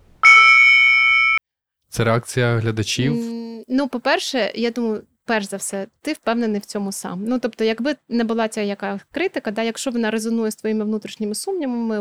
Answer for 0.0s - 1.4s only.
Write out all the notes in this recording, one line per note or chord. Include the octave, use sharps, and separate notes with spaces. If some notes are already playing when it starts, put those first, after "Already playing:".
E6 C#7 D7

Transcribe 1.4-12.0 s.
Це реакція глядачів? Ну, по-перше, я думаю, перш за все, ти впевнений в цьому сам. Ну тобто, якби не була ця яка критика, да, якщо вона резонує з твоїми внутрішніми сумнівами,